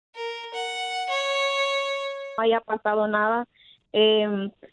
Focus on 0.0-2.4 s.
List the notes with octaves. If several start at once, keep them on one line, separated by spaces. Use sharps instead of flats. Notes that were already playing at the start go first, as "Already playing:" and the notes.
A#4
F#5
C#5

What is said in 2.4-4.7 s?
haya pasado nada. Eh,